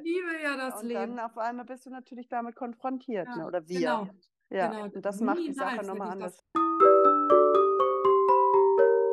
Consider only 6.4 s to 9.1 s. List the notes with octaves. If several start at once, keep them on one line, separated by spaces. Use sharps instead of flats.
E4 D#6
G4 B4 D5 E6
D4 E6
F#4 A4 D5 D6
G4 D#6
C5 C#6
G4 C6
C5 B5
G4 A#5
A#4 C#5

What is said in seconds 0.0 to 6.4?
liebe ja das Und Leben. dann auf einmal bist du natürlich damit konfrontiert, ne? Ja, oder wir. genau. Ja, Genau, und das macht die Sache nochmal ich das anders.